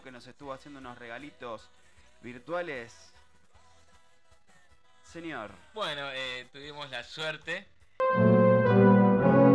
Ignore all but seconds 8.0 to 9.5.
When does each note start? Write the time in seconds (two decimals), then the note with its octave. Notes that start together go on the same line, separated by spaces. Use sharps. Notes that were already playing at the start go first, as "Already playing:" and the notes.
Already playing: C5
8.11 A#2 F#3 A3
8.64 A#2 G3 B3 B4
9.17 C3 F3 A3 C#4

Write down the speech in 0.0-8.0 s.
que nos estuvo haciendo unos regalitos virtuales. Señor, Bueno, eh, tuvimos la suerte